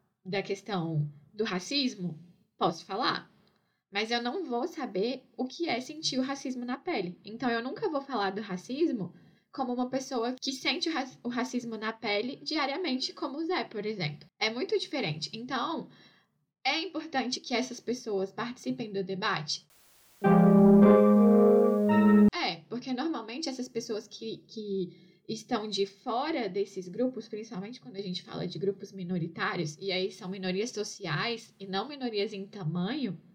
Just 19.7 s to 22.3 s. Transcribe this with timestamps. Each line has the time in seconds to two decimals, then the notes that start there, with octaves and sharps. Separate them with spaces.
20.24 F3 G3 G#3 G4
20.82 G#3 C5 D6
21.16 A#3
21.89 A2 A#5 E6 A#6